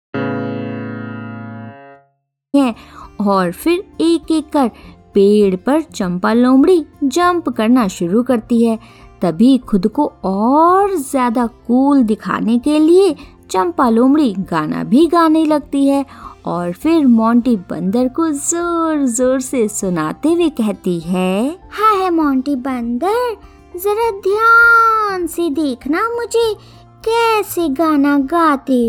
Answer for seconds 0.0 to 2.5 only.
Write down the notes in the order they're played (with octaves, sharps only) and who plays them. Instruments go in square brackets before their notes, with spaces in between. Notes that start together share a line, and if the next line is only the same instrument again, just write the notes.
[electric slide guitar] A2 B3 [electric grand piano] C#3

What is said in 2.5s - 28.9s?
है। और फिर एक एक कर पेड़ पर चंपा लोमड़ी जंप करना शुरू करती है। तभी खुद को और ज़्यादा कूल दिखाने के लिए चंपा लोमड़ी गाना भी गाने लगती है और फिर मोंटी बंदर को ज़ोर ज़ोर से सुनाते हुए कहती है हाँ है मोंटी बंदर जरा ध्यान से देखना मुझे कैसे गाना गाते